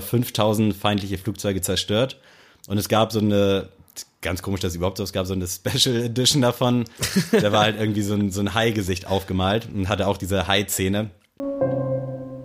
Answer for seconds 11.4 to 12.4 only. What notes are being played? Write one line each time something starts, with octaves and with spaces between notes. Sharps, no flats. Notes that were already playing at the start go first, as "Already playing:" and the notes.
Already playing: C#4
C3 C5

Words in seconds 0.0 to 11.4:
5000 feindliche Flugzeuge zerstört. Und es gab so eine, ganz komisch, dass es überhaupt so, es gab so eine Special Edition davon. Da war halt irgendwie so ein, so ein Hai-Gesicht aufgemalt und hatte auch diese Hai-Zähne,